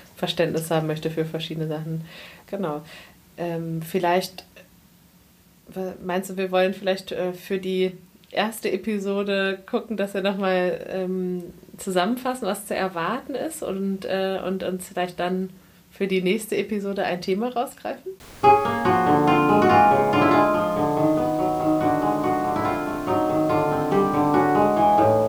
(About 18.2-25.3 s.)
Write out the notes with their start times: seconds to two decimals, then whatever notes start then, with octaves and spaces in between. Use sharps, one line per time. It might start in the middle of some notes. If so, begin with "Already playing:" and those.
18.43 C#4 G#4
18.65 A#3
18.85 F3 F#4
19.06 D3
19.27 C4 F4
19.49 G#3
19.62 F#4
19.69 E3 F4
19.91 C#3
20.13 D3 F4
20.22 E4
20.31 G#3 F4
20.54 F3
20.76 D3
20.97 D#3
21.17 B3
21.39 F#3
21.60 D#3
21.80 D3 F#4
22.02 G#3
22.23 F3 F#4
22.44 D3
22.56 E4
22.65 C4 F4
22.87 A3
23.07 F#3 D#4
23.29 D#3
23.49 D3 F4
23.71 C4
23.91 G3 G4
24.13 D3
24.34 C#4 F#4
24.55 G#3
24.76 E3
24.98 A2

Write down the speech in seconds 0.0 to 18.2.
Verständnis haben möchte für verschiedene Sachen. Genau. Ähm, vielleicht, meinst du, wir wollen vielleicht äh, für die erste Episode gucken, dass wir nochmal ähm, zusammenfassen, was zu erwarten ist und, äh, und uns vielleicht dann für die nächste Episode ein Thema rausgreifen?